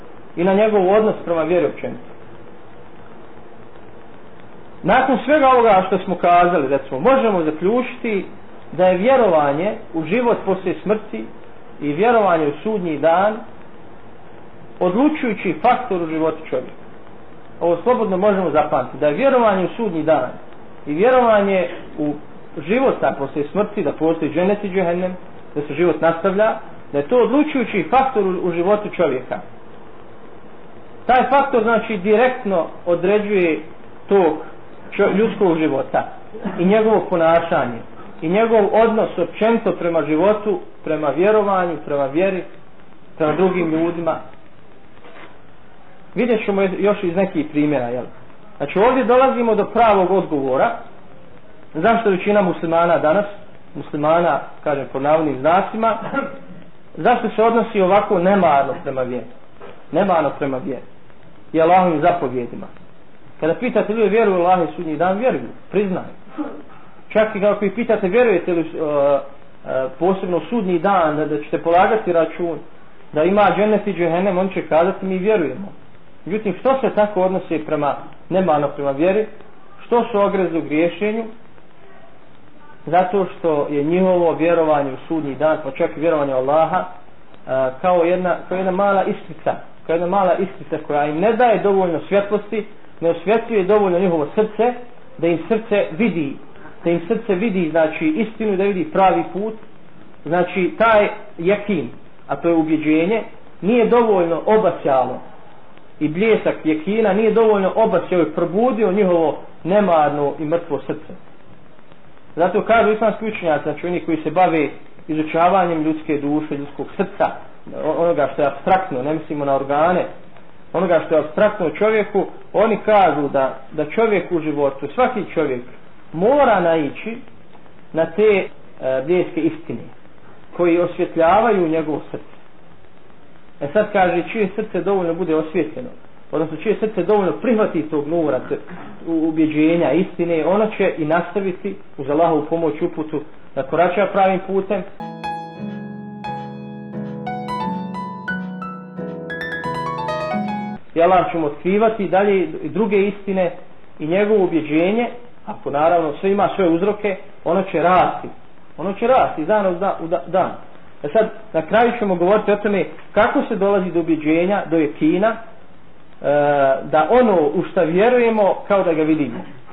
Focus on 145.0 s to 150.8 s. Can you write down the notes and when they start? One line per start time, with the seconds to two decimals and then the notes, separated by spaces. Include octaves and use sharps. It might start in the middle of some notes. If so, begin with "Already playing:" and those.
Already playing: E3 A3 D#4 G#5
145.24 G#5
145.55 F#2 C#3 G#3 C#4
146.24 E2 C#3 G#3 G#5
146.93 E2 C#3 E3 G#3 C#4
147.27 F#5
147.48 B5
147.60 A2 F#3 C#4 A5
147.94 B5
148.27 D#3 F#3 B3 F#6
148.62 E6
148.96 F#2 E3 B3 D#4 G#4
149.30 G#6
149.41 A6
149.52 G#6
149.63 C#3 E3 B3 B5
149.74 B5
149.86 C#6
149.98 A5
150.08 D#5
150.20 D#5
150.31 F#2 C#3 G#3 F#5
150.48 G#5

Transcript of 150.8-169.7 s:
i Allah ćemo otkrivati dalje i druge istine i njegovo ubjeđenje, ako naravno sve ima sve uzroke, ono će rasti. Ono će rasti dan uz dan. dan. E sad, na kraju ćemo govoriti o tome kako se dolazi do ubjeđenja, do jekina, e, da ono u što vjerujemo kao da ga vidimo.